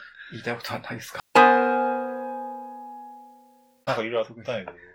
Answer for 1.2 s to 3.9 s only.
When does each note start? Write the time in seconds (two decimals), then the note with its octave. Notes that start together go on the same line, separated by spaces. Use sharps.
1.35 B3 A#4 C5 G#5